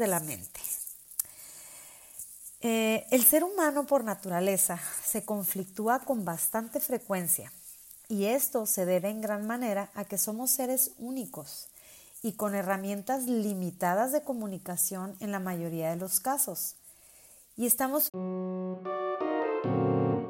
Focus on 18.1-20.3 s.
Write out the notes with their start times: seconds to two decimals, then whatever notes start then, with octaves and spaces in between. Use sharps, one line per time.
18.14 F#3
18.85 F#4 D5
19.21 D#4 F4 F#4 A#4 D#5
19.42 A4 C5
19.64 F#2 A#2 D3 A#3 C4 F#4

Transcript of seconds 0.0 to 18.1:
de la mente. Eh, el ser humano por naturaleza se conflictúa con bastante frecuencia y esto se debe en gran manera a que somos seres únicos y con herramientas limitadas de comunicación en la mayoría de los casos. Y estamos